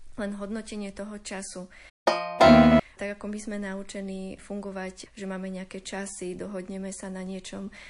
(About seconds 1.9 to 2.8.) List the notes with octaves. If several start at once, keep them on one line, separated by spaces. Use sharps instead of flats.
F3 D#5
D#2 D#3 B3 C4 F4 E5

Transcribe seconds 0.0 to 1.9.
len hodnotenie toho času.